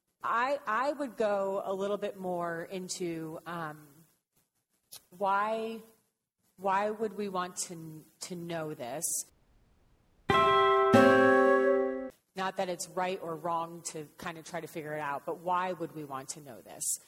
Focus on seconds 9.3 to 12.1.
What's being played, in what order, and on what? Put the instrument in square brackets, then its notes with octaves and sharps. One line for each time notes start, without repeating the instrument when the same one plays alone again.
[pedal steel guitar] G4 E5 [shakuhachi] C6
[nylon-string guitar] C4 [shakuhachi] C#5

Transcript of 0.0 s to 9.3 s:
I I would go a little bit more into um, why why would we want to to know this?